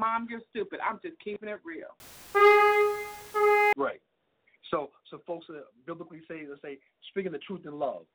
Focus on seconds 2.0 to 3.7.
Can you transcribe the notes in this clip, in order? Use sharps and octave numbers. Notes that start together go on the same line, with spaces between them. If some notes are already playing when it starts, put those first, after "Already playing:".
G#4
G#4